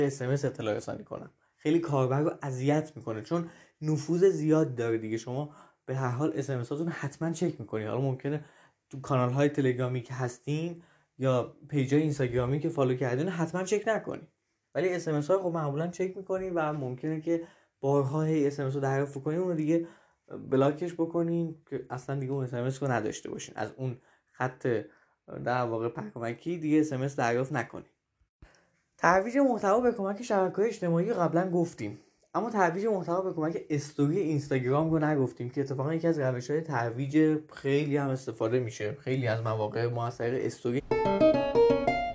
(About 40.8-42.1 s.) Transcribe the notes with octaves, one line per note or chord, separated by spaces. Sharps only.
A4
G3
D#4
C#4
A#4
C#4
F5